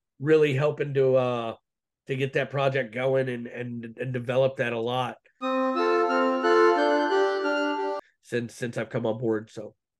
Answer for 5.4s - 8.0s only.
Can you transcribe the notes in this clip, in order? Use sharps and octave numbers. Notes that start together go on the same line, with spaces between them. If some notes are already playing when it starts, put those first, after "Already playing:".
C4 D#6
F4 A4 E6
C4 F6
F4 A4 F#6
D4 G6
F#6
G6
G4 F#6
D4 F6
G4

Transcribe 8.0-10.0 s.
since since i've come on board so